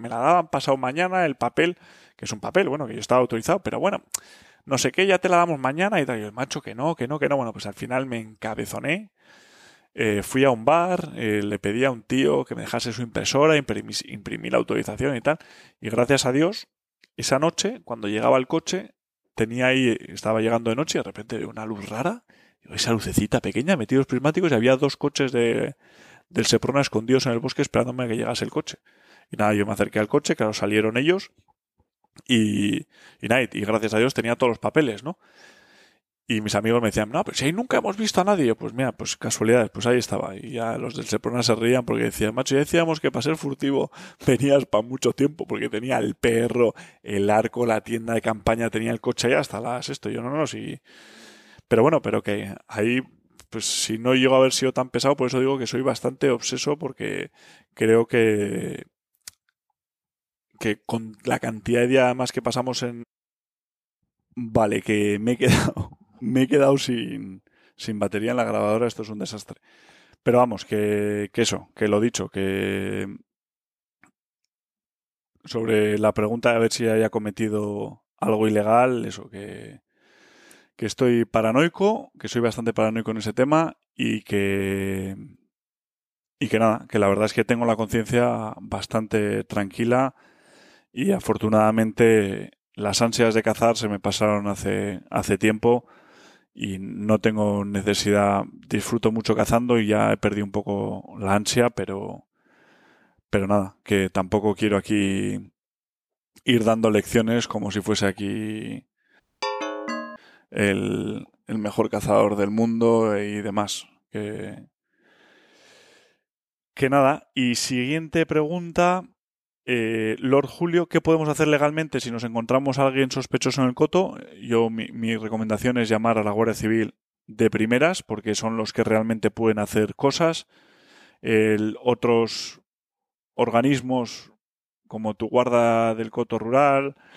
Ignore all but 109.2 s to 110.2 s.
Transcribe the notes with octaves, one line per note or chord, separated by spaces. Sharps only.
G#4 C5 A5 B5 C#6
D#4 C#5 E5 C#6
A#3 C6 G#6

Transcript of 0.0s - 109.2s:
me la daban pasado mañana, el papel, que es un papel, bueno, que yo estaba autorizado, pero bueno, no sé qué, ya te la damos mañana y tal, y el macho que no, que no, que no, bueno, pues al final me encabezoné eh, fui a un bar, eh, le pedí a un tío que me dejase su impresora, imprimí, la autorización y tal. Y gracias a Dios, esa noche, cuando llegaba el coche, tenía ahí, estaba llegando de noche y de repente una luz rara. esa lucecita pequeña, metí los prismáticos y había dos coches de, del Seprona escondidos en el bosque esperándome a que llegase el coche. Y nada, yo me acerqué al coche, claro, salieron ellos. Y, y nada, y gracias a Dios tenía todos los papeles, ¿no? Y mis amigos me decían, no, pero si ahí nunca hemos visto a nadie. Pues mira, pues casualidades, pues ahí estaba. Y ya los del Seprona se reían porque decían, macho, ya decíamos que para ser furtivo venías para mucho tiempo, porque tenía el perro, el arco, la tienda de campaña, tenía el coche ya hasta las esto. Yo no, no, sí. Pero bueno, pero que ahí, pues si no llego a haber sido tan pesado, por eso digo que soy bastante obseso porque creo que que con la cantidad de días más que pasamos en... Vale, que me he quedado me he quedado sin, sin batería en la grabadora, esto es un desastre. Pero vamos, que, eso, que lo dicho, que sobre la pregunta de a ver si haya cometido algo ilegal, eso, que, que estoy paranoico, que soy bastante paranoico en ese tema y que y que nada, que la verdad es que tengo la conciencia bastante tranquila y afortunadamente las ansias de cazar se me pasaron hace, hace tiempo y no tengo necesidad, disfruto mucho cazando y ya he perdido un poco la ansia, pero, pero nada, que tampoco quiero aquí ir dando lecciones como si fuese aquí